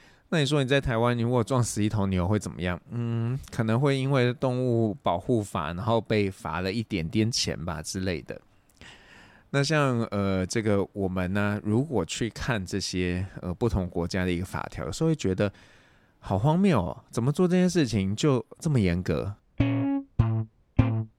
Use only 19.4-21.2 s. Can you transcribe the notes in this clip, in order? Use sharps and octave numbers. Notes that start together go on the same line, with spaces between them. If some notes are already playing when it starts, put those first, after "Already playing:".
A#2 C#4
A2
A2 C4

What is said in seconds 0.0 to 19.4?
那你说你在台湾，你如果撞死一头牛会怎么样？嗯，可能会因为动物保护法，然后被罚了一点点钱吧之类的。那像呃，这个我们呢，如果去看这些呃不同国家的一个法条，有时候会觉得好荒谬哦，怎么做这件事情就这么严格？